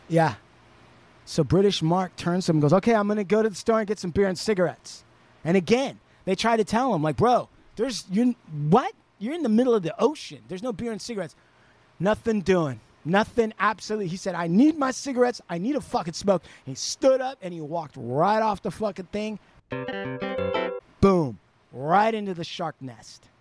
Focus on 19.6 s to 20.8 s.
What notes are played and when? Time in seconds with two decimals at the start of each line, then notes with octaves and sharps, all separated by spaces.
19.72 C3 B4 D5
19.88 C4
19.93 G3
20.05 C3
20.22 G3 C4
20.29 C5
20.38 F#2 G4 B4
20.54 F#3 C4 E4 A4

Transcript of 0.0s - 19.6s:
Yeah. So British Mark turns to him and goes, Okay, I'm gonna go to the store and get some beer and cigarettes. And again, they try to tell him, like, bro, there's you what? You're in the middle of the ocean. There's no beer and cigarettes. Nothing doing. Nothing absolutely. He said, I need my cigarettes. I need a fucking smoke. And he stood up and he walked right off the fucking thing.